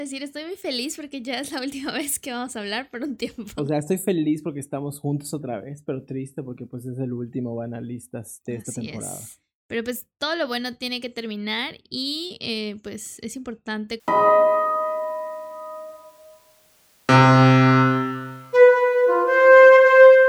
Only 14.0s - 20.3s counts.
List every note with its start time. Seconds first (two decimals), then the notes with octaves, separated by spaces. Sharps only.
14.08 D#5 B5
17.09 C3
18.53 B4
18.74 B4
19.07 F4
19.26 C5
19.84 C5